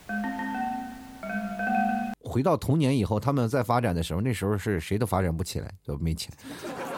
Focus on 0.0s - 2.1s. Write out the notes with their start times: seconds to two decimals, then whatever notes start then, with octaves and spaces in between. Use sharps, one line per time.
0.09 G#3
0.24 C4
0.39 C4
0.55 A#3
1.23 G3
1.30 G#3
1.59 G#3
1.67 A#3
1.75 G#3
1.89 A#3